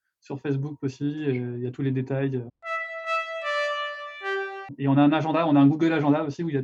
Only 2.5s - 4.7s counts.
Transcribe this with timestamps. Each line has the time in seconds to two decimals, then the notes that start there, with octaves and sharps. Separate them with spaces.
2.65 E5
3.05 E5
3.43 D5
4.23 G4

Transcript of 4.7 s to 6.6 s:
Et on a un agenda, on a un Google Agenda aussi où il y a